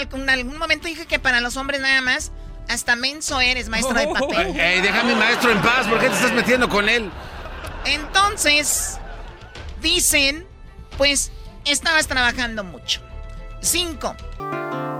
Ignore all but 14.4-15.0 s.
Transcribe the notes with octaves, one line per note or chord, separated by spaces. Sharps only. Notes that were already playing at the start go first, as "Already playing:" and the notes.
Already playing: D3 G4
A3 D4 F4
D3 C4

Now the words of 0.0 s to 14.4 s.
en algún momento dije que para los hombres nada más, hasta menso eres, maestro de papel. Ey, déjame maestro en paz, ¿por qué te estás metiendo con él? Entonces, dicen, pues, estabas trabajando mucho. Cinco,